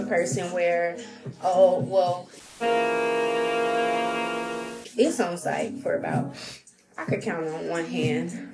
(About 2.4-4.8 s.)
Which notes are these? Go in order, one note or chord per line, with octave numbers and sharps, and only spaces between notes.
C#3 E3 F3 A#3